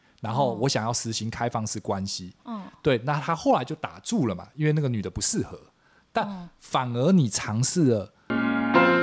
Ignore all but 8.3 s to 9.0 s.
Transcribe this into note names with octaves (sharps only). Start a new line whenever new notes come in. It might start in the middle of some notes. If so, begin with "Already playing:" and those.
Already playing: A#2 G#3 C#4 F4
F3 C4 F4 C5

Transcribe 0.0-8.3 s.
然后我想要实行开放式关系，嗯，对，那他后来就打住了嘛，因为那个女的不适合，但反而你尝试了